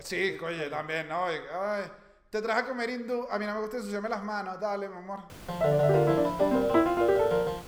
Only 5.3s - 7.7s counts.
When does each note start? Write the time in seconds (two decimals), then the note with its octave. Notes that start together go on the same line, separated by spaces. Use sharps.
5.49 F3
5.61 E5
5.64 D3
5.71 D5
5.79 D3 E5
5.89 G4
5.94 A#3 F4
6.07 F3 E4
6.17 D4
6.25 E4
6.39 G3 D4
6.51 C4
6.55 A#2
6.70 C4 E4
6.86 C4 F4
6.97 F4
7.00 A#2
7.08 G4
7.15 A#2 A4
7.31 F3 A#4
7.47 F3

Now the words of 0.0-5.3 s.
Sí, oye, también, ¿no? Ay, te traje a comer hindú. A mí no me gusta ensuciarme las manos. Dale, mi amor.